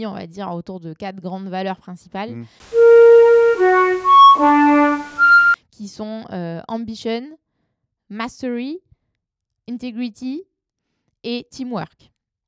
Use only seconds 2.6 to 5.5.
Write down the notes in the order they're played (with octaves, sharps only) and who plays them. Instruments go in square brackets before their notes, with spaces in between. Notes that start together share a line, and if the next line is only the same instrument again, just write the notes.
[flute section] A#4
F#4
C#6
D4
F6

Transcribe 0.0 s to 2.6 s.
on va dire, autour de quatre grandes valeurs principales, mm.